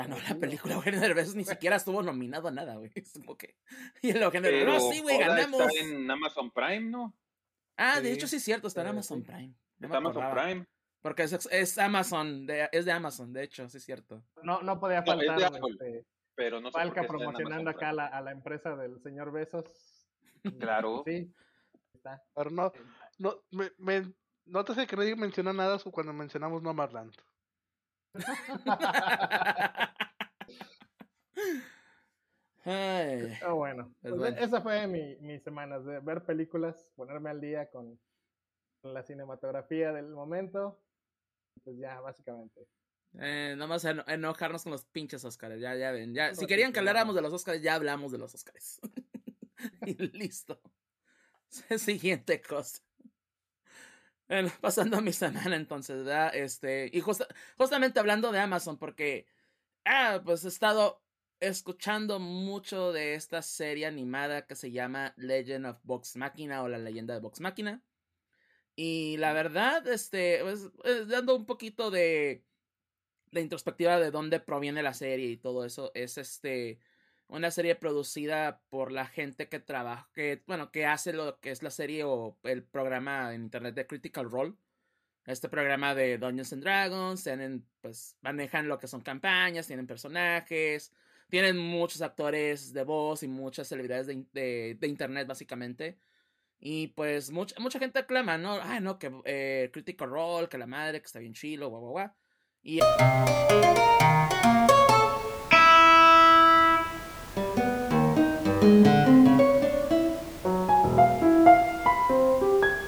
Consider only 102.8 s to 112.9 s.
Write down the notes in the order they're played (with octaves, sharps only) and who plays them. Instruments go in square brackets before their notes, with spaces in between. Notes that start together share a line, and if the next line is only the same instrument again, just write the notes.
[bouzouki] D#5
C3
D4
G#3
F4
A#4
D#3
F#4
A#3
C#5
A4
[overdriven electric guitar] E4
[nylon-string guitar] G3
B3
D#2
D#4
G2
G#3
D3
C4
C#3
C#5
D4
E4
[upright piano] F#3
G#5
E1
F5
E4
F5
B5
C4
G4
G#6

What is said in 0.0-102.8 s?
ganó la película, Eugenio Derbez ni siquiera estuvo nominado a nada, güey. Es como que... Y el Eugenio Derbez, no, sí, güey, ganamos. está en Amazon Prime, ¿no? Ah, de hecho sí es cierto, está en Amazon sí. Prime. No Está Amazon acordaba. Prime. Porque es, es Amazon, de- es de Amazon, de hecho, sí es cierto. No, no podía No, es de faltar Apple. este, Pero no sé Falca promocionando acá a la, a la empresa del señor Besos. Claro. Sí, está. Pero no, no, me, me, nótese que nadie mencionó nada cuando mencionamos Nomadland. Ay, Pero bueno, Pues bueno. esa fue mi, mi semana, de ver películas, ponerme al día con, con la cinematografía del momento. Pues ya, básicamente. Eh, nomás eno- enojarnos con los pinches Oscars, ya, ya ven. Ya, si querían que habláramos de los Oscars, ya hablamos de los Oscars. y listo. Siguiente cosa. Bueno, pasando a mi semana entonces, ¿verdad? Este, y justa- justamente hablando de Amazon, porque, ah, pues he estado escuchando mucho de esta serie animada que se llama Legend of Vox Machina o la leyenda de Vox Machina. Y la verdad, este, pues, eh, dando un poquito de, de introspectiva de dónde proviene la serie y todo eso, es este, una serie producida por la gente que trabaja, que, bueno, que hace lo que es la serie o el programa en internet de Critical Role. Este programa de Dungeons and Dragons, tienen, pues, manejan lo que son campañas, tienen personajes, tienen muchos actores de voz y muchas celebridades de, de- internet, básicamente. Y pues mucha, mucha gente aclama, ¿no? Ah, no, que eh, Critical Role, que la madre, que está bien chilo, guau, guau, guau. Y